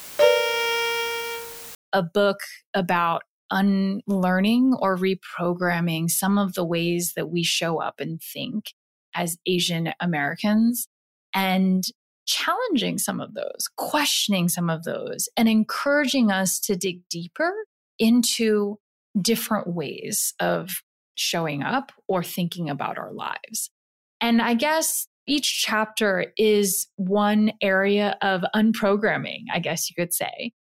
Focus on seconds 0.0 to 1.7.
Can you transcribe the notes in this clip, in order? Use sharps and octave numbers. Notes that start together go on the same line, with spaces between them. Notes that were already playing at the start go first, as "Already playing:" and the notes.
A#4 B4 D5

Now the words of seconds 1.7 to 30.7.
a book about unlearning or reprogramming some of the ways that we show up and think as Asian Americans and challenging some of those, questioning some of those, and encouraging us to dig deeper into different ways of showing up or thinking about our lives. And I guess each chapter is one area of unprogramming, I guess you could say,